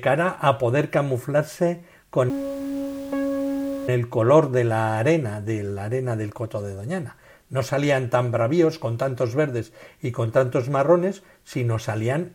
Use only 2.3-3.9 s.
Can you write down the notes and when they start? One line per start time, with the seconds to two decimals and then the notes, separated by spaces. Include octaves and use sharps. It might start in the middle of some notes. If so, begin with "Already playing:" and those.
Already playing: C#4 C#5
3.12 C#4 C#5